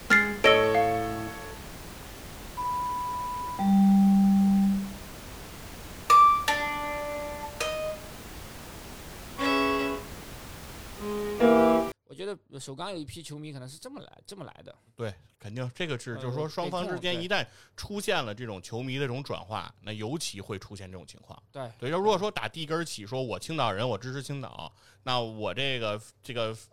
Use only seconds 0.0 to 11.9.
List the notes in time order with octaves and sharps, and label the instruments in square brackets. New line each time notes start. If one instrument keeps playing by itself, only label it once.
[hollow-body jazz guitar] G#3 [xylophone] F6 A6 C7
[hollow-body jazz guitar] A2 D#5 [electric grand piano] A4 C#5 [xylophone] E6 A#6 D7
[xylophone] F5
[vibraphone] B5
G3
[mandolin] D6
D4
D#5
[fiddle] C#4 E5 [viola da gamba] G#4 B4 [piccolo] C#6
[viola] G#3
[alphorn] E3 [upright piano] A#3 [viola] G4